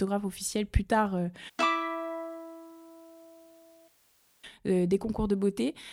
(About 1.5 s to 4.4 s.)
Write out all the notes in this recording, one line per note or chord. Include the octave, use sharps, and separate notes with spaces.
E4 E5 B5 D6